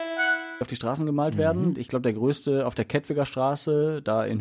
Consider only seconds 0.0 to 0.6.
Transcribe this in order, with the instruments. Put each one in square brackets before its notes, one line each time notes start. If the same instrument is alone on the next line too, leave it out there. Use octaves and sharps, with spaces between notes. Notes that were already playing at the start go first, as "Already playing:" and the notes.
Already playing: [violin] E4
[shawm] F#5